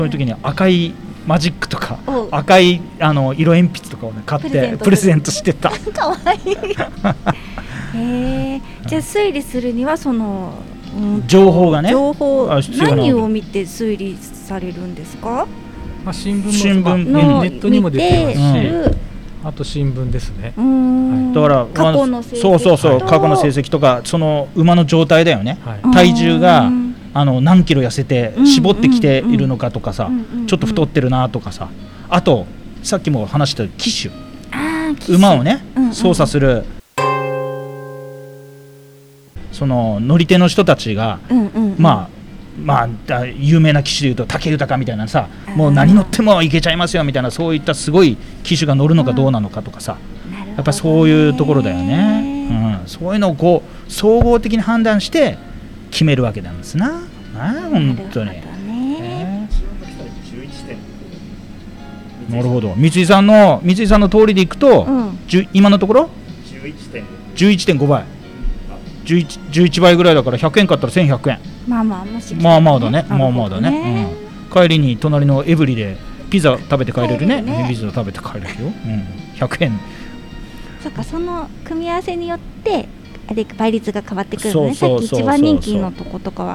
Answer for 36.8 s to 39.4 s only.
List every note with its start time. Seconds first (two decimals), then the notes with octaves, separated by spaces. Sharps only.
36.98 C#3 G4 C5